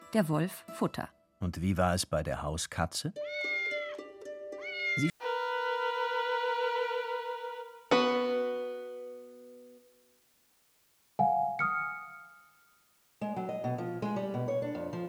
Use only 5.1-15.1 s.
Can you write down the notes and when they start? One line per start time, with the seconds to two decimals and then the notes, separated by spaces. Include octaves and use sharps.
5.20 A#4 B4
7.91 B3 F#4 B4
11.19 F5 F#5 G#5
11.59 D#6 F6 C#7
13.21 G#3
13.36 F#3
13.49 D#5
13.64 B2
13.78 F3
14.02 G#3
14.16 G3
14.34 B2
14.48 C#5
14.62 D4
14.75 F2
14.93 F3